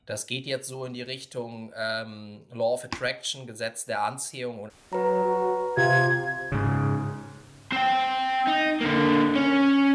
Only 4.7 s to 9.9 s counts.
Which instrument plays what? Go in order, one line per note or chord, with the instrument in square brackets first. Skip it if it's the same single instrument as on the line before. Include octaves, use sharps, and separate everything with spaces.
[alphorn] F#3 [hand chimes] B4 A#5
[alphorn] F#4
[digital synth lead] C3 [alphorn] F4 [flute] G#6
[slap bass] G#2 C#3
[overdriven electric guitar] C4 G5
D#4
D3 A#3
C#4